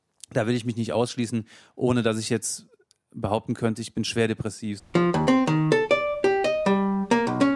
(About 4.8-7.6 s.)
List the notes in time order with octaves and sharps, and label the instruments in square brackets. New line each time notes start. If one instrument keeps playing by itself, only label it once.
[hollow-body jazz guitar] F3
D#2
C4
D#3
A4
D5
G4
D#5
G3
A#3
B1
C#4